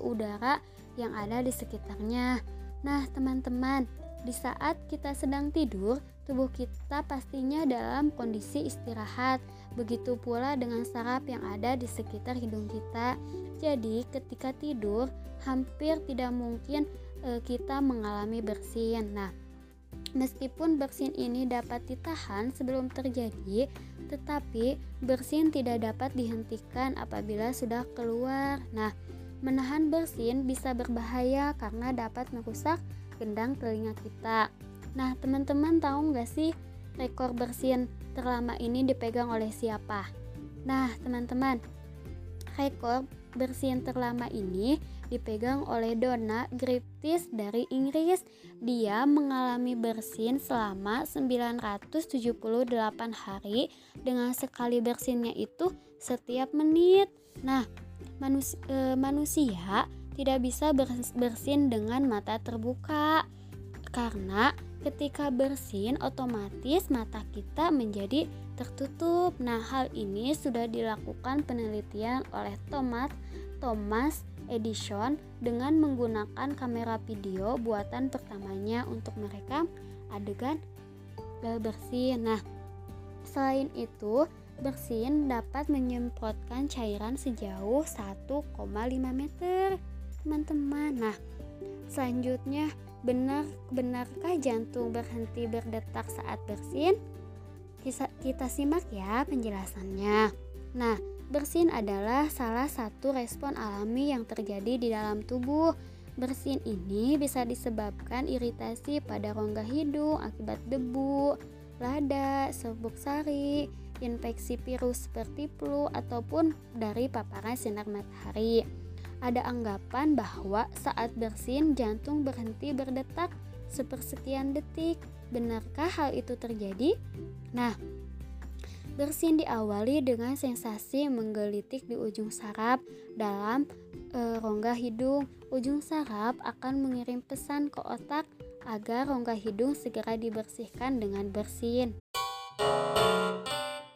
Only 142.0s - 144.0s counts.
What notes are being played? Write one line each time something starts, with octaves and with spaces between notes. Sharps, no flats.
B4 G5 C#6
E2 C#3 G#3
F3 F#3 G#3 A3 E4 F4
C4 D4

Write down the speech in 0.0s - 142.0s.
udara yang ada di sekitarnya. Nah, teman-teman, di saat kita sedang tidur, tubuh kita pastinya dalam kondisi istirahat. Begitu pula dengan saraf yang ada di sekitar hidung kita. Jadi, ketika tidur, hampir tidak mungkin e, kita mengalami bersin. Nah, Meskipun bersin ini dapat ditahan sebelum terjadi, tetapi bersin tidak dapat dihentikan apabila sudah keluar. Nah, menahan bersin bisa berbahaya karena dapat merusak gendang telinga kita. Nah, teman-teman tahu nggak sih rekor bersin terlama ini dipegang oleh siapa? Nah, teman-teman, rekor bersin terlama ini dipegang oleh Donna Griffiths dari Inggris. Dia mengalami bersin selama 978 hari dengan sekali bersinnya itu setiap menit. Nah, manusia, e, manusia tidak bisa bersin dengan mata terbuka karena ketika bersin otomatis mata kita menjadi tertutup. Nah, hal ini sudah dilakukan penelitian oleh Thomas Thomas Edison dengan menggunakan kamera video buatan pertamanya untuk mereka adegan bersin. Nah, selain itu, bersin dapat menyemprotkan cairan sejauh 1,5 meter. Teman-teman, nah, selanjutnya benar benarkah jantung berhenti berdetak saat bersin? Kita simak ya penjelasannya. Nah, Bersin adalah salah satu respon alami yang terjadi di dalam tubuh. Bersin ini bisa disebabkan iritasi pada rongga hidung akibat debu, lada, serbuk sari, infeksi virus seperti flu ataupun dari paparan sinar matahari. Ada anggapan bahwa saat bersin jantung berhenti berdetak sepersekian detik. Benarkah hal itu terjadi? Nah, Bersin diawali dengan sensasi menggelitik di ujung saraf dalam e, rongga hidung. Ujung saraf akan mengirim pesan ke otak agar rongga hidung segera dibersihkan dengan bersin.